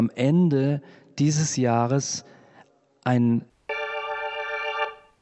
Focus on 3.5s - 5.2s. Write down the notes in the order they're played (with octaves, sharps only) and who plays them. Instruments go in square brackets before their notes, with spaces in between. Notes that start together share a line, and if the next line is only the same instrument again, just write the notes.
[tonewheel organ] A4 D5 G5 A5 D6 F6